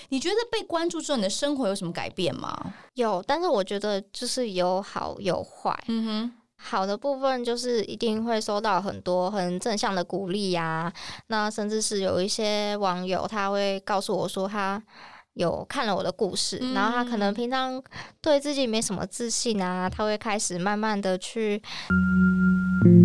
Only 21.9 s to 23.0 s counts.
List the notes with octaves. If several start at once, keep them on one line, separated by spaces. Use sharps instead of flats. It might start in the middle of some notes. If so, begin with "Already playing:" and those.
Already playing: E2 F#3 F6
A2 F3